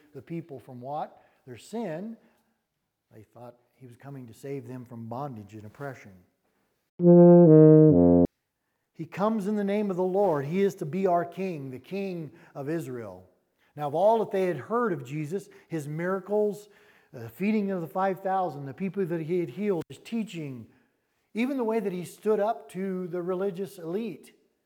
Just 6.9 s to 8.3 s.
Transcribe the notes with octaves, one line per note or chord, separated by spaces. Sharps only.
F3
D#3
F2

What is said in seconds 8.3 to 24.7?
He comes in the name of the Lord. He is to be our king, the king of Israel. Now, of all that they had heard of Jesus, his miracles, the feeding of the 5,000, the people that he had healed, his teaching, even the way that he stood up to the religious elite.